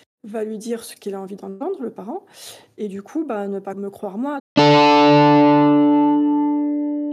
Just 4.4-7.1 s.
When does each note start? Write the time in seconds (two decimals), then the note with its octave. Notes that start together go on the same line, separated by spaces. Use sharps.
4.57 D4 A4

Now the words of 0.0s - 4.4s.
va lui dire ce qu'il a envie d'entendre, le parent, et du coup, bah, ne pas me croire moi.